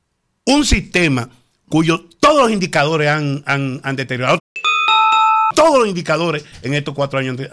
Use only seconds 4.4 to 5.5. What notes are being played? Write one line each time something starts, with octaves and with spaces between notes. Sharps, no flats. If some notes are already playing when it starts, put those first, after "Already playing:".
E7
D#6 E6 D#7
A5 E6 E7
A5 E6 E7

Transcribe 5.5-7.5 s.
Todos los indicadores en estos cuatro años